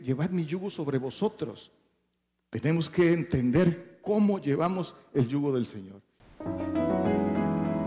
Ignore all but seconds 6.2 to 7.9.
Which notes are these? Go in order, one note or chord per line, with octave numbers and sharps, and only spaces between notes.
D#4
F#2 E4
D#4
E3 B3 E4
F#3 F#4
F#2 G#3 G#4
E3 G#3 B3 G#4
E4